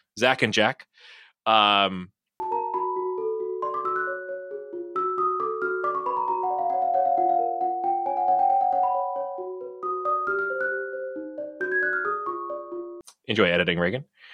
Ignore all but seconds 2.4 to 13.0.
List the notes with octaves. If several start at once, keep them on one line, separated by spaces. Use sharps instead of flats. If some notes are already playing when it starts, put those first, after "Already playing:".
Already playing: F#4 A5
A#4 A#5
F#4 B5
F#4
A4
F#4
D5 C6
D6
F#4 E6
F#6
C#5
C#5
G#4
F4
F#4 E6
F#4 D#6
A4 D6
F#4 F6
D5 D6
C#6
B4 B5
A#5
F#4 A#5
F#5
D5
F5
C#5 F#5
F5
C#5 F#5
F5
F4 F#5
F5
A#4
F4 F#5
F4 G5
C#5 G#5
F#5
C#5 F#5
G5
C#5 G5
F#5
C#5 F#5
B5
C#5
C#5
F#4
B4
F#4 D#6
D5 D#6
G4 F6
F6
C5
F#6
G4
C5
D#4
D5
F#4 G6
G#6
D5 F#6
F6
G#4 D#6
F4 C#6
D5
F4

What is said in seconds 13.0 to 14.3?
enjoy editing, Raygan.